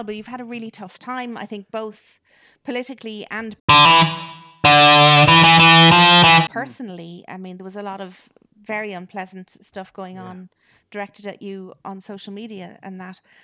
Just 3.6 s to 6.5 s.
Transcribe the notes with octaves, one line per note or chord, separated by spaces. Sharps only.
D3
E3
D3
E3
E3
E3
F3
E3